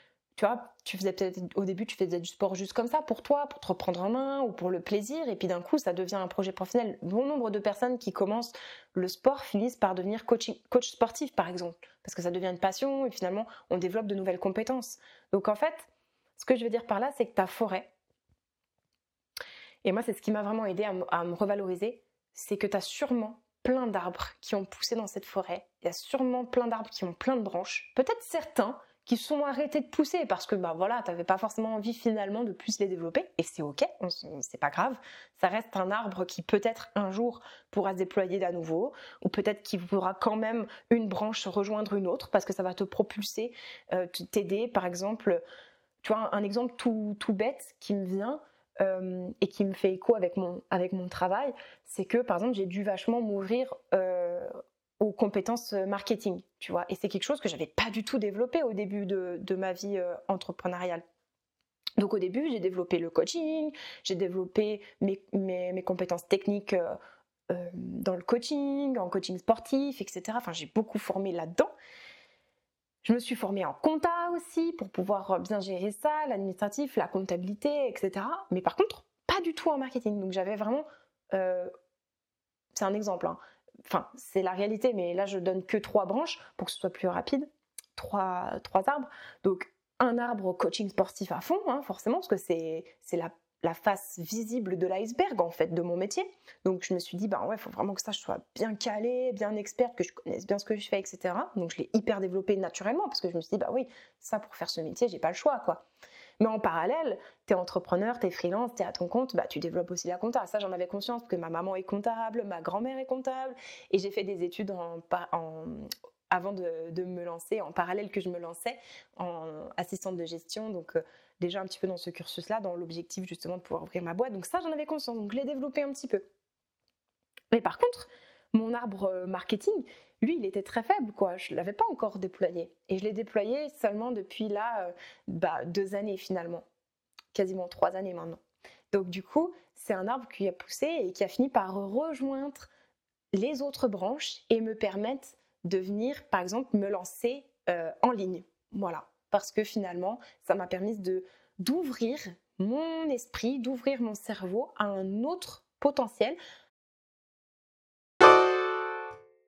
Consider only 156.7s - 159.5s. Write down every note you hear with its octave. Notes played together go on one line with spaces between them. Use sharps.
F#4 A4 C5 D5 D#5